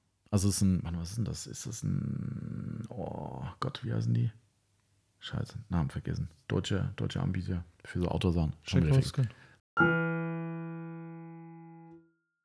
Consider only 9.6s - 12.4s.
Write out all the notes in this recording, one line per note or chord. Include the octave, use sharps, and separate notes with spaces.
E3 F6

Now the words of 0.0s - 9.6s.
also es ist ein, Mann, was ist denn das? Ist das ein, oh Gott, wie heißen die? Scheiße, Namen vergessen. Deutsche, deutsche Anbieter für so Autosachen. Schon Jack. Wolfskin.